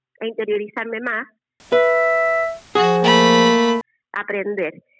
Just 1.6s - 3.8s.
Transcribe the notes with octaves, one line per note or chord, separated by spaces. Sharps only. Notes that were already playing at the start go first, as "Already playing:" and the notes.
B4 E5
F3 F#4 G#4
A3 A#3 B5